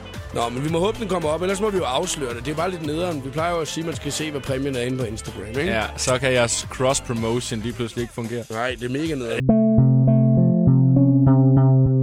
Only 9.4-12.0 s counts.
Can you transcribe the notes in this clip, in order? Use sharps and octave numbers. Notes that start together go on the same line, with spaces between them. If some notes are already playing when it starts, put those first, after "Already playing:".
Already playing: C3
A3
C3
A3
F3
C3
C#4
C3
C3
C3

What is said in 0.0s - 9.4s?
Nå, men vi må håbe, den kommer op, ellers må vi jo afsløre det. Det er bare lidt nederen. Vi plejer jo at sige, at man skal se, hvad præmien er inde på Instagram, ikke? Ja, så kan jeres cross-promotion lige pludselig ikke fungere. Nej, det er mega Det nederen.